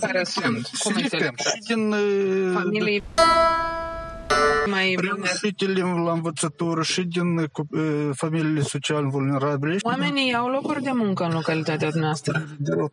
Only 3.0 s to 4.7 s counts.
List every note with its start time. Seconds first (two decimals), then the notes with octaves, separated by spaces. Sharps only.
3.18 E4
4.30 D3